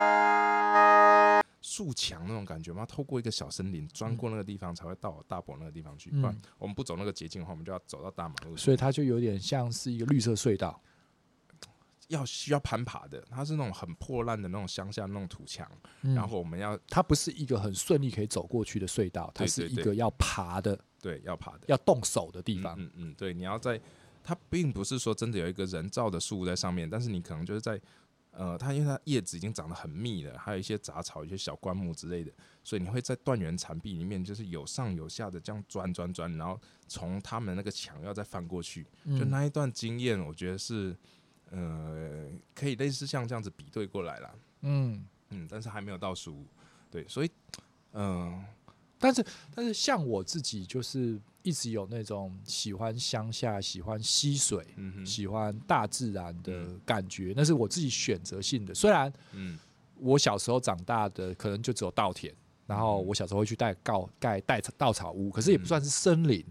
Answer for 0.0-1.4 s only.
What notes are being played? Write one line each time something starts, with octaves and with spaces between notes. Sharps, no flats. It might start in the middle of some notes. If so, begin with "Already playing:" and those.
Already playing: G#3 D#4 G#4 F5
D#5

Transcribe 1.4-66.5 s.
树墙那种感觉吗？透过一个小森林，钻过那个地方，才会到大伯那个地方去。不然我们不走那个捷径的话，我们就要走到大马路。所以它就有点像是一个绿色隧道。要需要攀爬的，它是那种很破烂的那种乡下那种土墙，嗯然后我们要它不是一个很顺利可以走过去的隧道，它对对对是一个要爬的、对要爬的要动手的地方。嗯嗯，对，你要在它并不是说真的有一个人造的树在上面，但是你可能就是在呃，它因为它叶子已经长得很密了，还有一些杂草、一些小灌木之类的，所以你会在断垣残壁里面就是有上有下的这样钻钻钻，然后从他们那个墙要再翻过去，就那一段经验，我觉得是呃，可以类似像这样子比对过来啦。嗯，嗯，但是还没有到十五，对，所以嗯。呃但是但是像我自己就是一直有那种喜欢乡下、喜欢溪水、嗯喜欢大自然的感觉，那是我自己选择性的。虽然嗯我小时候长大的可能就只有稻田，然后我小时候会去盖稻盖带稻草屋，可是也不算是森林。